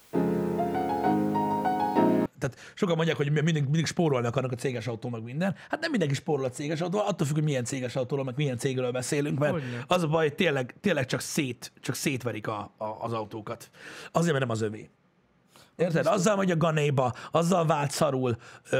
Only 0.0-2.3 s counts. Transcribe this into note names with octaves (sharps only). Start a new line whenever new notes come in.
F1 F2 C#3 F3 G#3
F5
F#5
G#5
G#2 D#3 G#3 C4 D#4 F#5
A#5
A#5
F#5
G#5
A#1 A#2 G#3 C4 D#4 A#5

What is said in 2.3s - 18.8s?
Tehát sokan mondják, hogy mindig, mindig spórolni akarnak a céges autó, meg minden. Hát nem mindenki spórol a céges autó, attól függ, hogy milyen céges autóról, meg milyen cégről beszélünk, mert Hogyne. az a baj, hogy tényleg, tényleg csak, szét, csak szétverik a, a, az autókat. Azért, mert nem az övé. Érted? Azzal megy a ganéba, azzal vált szarul,